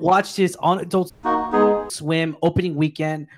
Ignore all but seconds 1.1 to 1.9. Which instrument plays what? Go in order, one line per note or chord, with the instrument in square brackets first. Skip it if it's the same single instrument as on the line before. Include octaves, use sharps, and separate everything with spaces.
[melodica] A#3 D#4 F#4
[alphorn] G#3 [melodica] B3 D#4 G#4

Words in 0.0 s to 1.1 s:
watch this on Adult